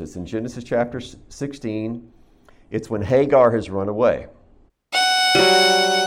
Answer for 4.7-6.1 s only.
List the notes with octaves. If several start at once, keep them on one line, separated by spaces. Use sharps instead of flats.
F#5
F#3 G3